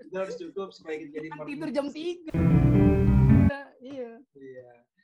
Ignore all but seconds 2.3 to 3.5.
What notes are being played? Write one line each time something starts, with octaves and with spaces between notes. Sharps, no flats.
F2 C3 E3
B1 D3
D#1 G3
C2
F#2 A3 A#3 C#4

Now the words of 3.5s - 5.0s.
Iya. Iya.